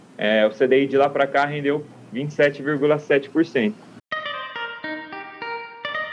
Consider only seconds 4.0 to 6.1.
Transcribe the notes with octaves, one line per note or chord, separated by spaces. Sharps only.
D#5
D5
C5
A#4
D#4
G4
A#4
D5
D#5